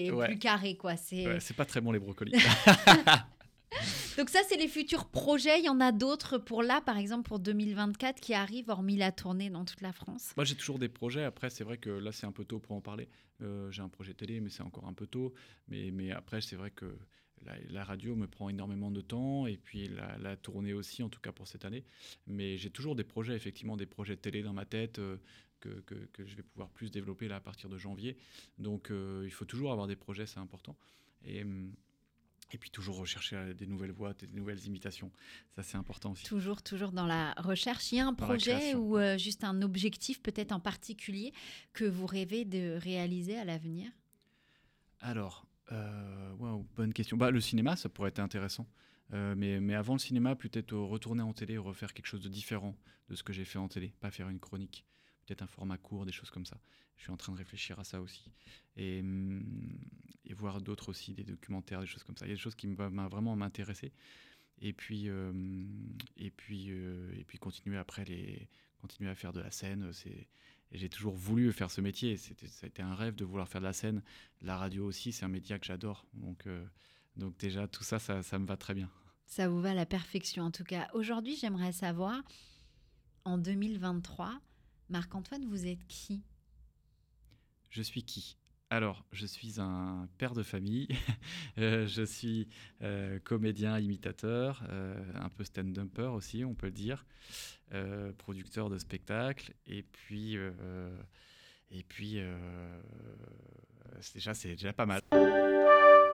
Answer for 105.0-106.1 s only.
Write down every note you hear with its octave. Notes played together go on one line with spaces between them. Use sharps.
D4 G4
D5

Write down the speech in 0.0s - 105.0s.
plus carré, quoi. C'est pas très bon les brocolis. Donc ça, c'est les futurs projets. Il y en a d'autres pour là, par exemple pour 2024, qui arrivent, hormis la tournée dans toute la France. Moi, j'ai toujours des projets. Après, c'est vrai que là, c'est un peu tôt pour en parler. Euh, j'ai un projet télé, mais c'est encore un peu tôt. Mais, après, c'est vrai que la, radio me prend énormément de temps. Et puis la, tournée aussi, en tout cas pour cette année. Mais j'ai toujours des projets, effectivement, des projets télé dans ma tête. Euh, que, que, je vais pouvoir plus développer là à partir de janvier. Donc euh, il faut toujours avoir des projets, c'est important. Et, hum, et puis toujours rechercher euh, des nouvelles voix, des nouvelles imitations. Ça, c'est important aussi. Toujours, toujours dans la recherche. Il y a un projet ou euh, juste un objectif peut-être en particulier que vous rêvez de réaliser à l'avenir? Alors, euh, bonne question. Bah, le cinéma, ça pourrait être intéressant. mais, mais avant le cinéma, peut-être retourner en télé, refaire quelque chose de différent de ce que j'ai fait en télé, pas faire une chronique peut-être un format court, des choses comme ça. Je suis en train de réfléchir à ça aussi. Et, et voir d'autres aussi, des documentaires, des choses comme ça. Il y a des choses qui m'ont vraiment m'intéresser. Et puis, euh, et, puis, euh, et puis continuer après, les, continuer à faire de la scène. C'est, j'ai toujours voulu faire ce métier. Ça a été un rêve de vouloir faire de la scène. La radio aussi, c'est un média que j'adore. Donc, euh, donc déjà, tout ça, ça, ça me va très bien. Ça vous va à la perfection en tout cas. Aujourd'hui, j'aimerais savoir, en 2023, Marc-Antoine, vous êtes qui? Je suis qui? Alors, je suis un père de famille, euh, je suis euh, comédien, imitateur, euh, un peu stand-upper aussi, on peut le dire, producteur de spectacles, et puis, et puis c'est déjà, c'est déjà pas mal.